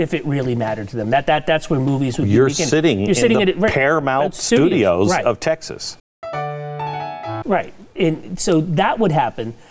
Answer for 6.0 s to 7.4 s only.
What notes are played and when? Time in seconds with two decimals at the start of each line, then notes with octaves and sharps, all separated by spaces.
6.23 E5
6.33 D3 D5 F#5
6.79 A5
6.87 G#5
6.93 F#5
7.00 E5 G#5
7.23 A2 E5 G#5